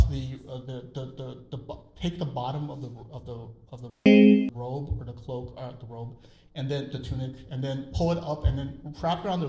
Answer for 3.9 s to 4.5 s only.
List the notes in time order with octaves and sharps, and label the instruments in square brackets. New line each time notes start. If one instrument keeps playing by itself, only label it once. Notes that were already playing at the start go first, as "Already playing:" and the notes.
[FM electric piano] G#3 C4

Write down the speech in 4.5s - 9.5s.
robe or the cloak or uh, the robe and then the tunic and then pull it up and then wrap it around their